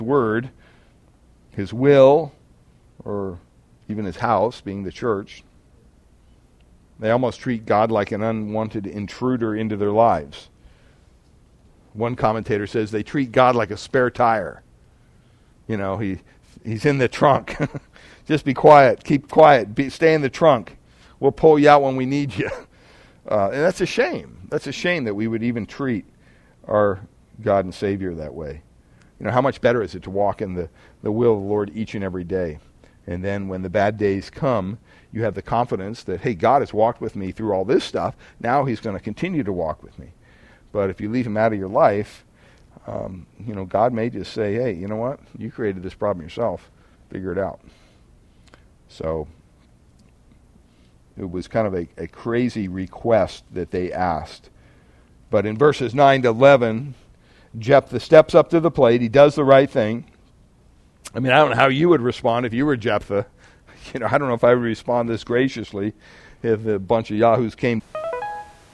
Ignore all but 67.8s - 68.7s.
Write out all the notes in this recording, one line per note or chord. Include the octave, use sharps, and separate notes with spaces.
D#5
E5
B4
G#5